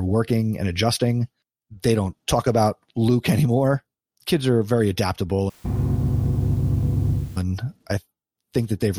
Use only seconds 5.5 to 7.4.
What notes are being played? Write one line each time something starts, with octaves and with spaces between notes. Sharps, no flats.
G1 C#2 B2